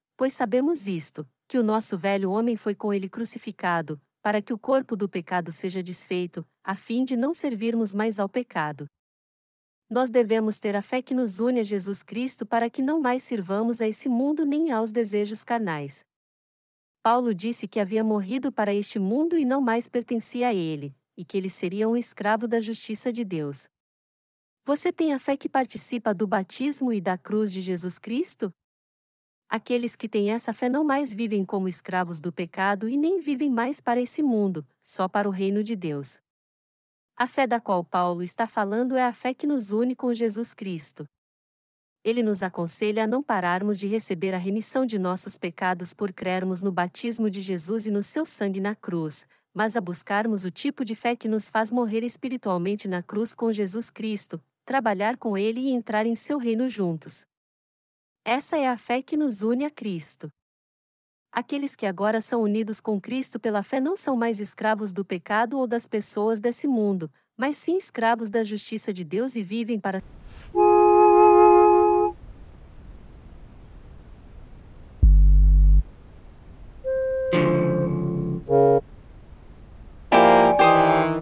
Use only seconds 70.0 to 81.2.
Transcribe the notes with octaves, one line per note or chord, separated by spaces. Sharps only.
F4 G#4 G#5
G1
C5
C#2 D3 F3
C#3 A#4
G#2 F3 A#3 E4 G4 D5 G5 G#5
D#3 E3 G4 C5 D#6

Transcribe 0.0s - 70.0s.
pois sabemos isto, que o nosso velho homem foi com ele crucificado, para que o corpo do pecado seja desfeito, a fim de não servirmos mais ao pecado. Nós devemos ter a fé que nos une a Jesus Cristo para que não mais sirvamos a esse mundo nem aos desejos carnais. Paulo disse que havia morrido para este mundo e não mais pertencia a ele, e que ele seria um escravo da justiça de Deus. Você tem a fé que participa do batismo e da cruz de Jesus Cristo? Aqueles que têm essa fé não mais vivem como escravos do pecado e nem vivem mais para esse mundo, só para o reino de Deus. A fé da qual Paulo está falando é a fé que nos une com Jesus Cristo ele nos aconselha a não pararmos de receber a remissão de nossos pecados por crermos no batismo de Jesus e no seu sangue na cruz, mas a buscarmos o tipo de fé que nos faz morrer espiritualmente na cruz com Jesus Cristo, trabalhar com Ele e entrar em seu reino juntos. Essa é a fé que nos une a Cristo. Aqueles que agora são unidos com Cristo pela fé não são mais escravos do pecado ou das pessoas desse mundo, mas sim escravos da justiça de Deus e vivem para